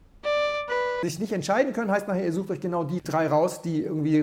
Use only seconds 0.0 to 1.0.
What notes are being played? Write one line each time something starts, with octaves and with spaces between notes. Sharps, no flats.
D5
B4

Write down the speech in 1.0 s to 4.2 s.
sich nicht entscheiden können, heißt nachher, ihr sucht euch genau die drei raus, die irgendwie